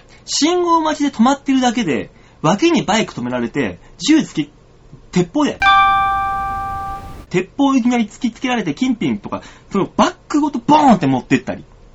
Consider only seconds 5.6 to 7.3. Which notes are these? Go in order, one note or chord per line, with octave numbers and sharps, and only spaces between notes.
G5 D6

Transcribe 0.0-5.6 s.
信号待ちで止まってるだけで、脇にバイク止められて、銃突き、鉄砲だよ。